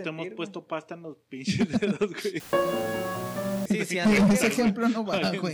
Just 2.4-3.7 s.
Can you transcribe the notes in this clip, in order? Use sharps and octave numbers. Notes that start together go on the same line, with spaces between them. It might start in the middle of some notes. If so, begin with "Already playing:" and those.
F3 C#5
A2
F#3
B2
G3 D5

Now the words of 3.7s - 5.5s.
Sí, sí, ando- Ese ejemplo no va, güey.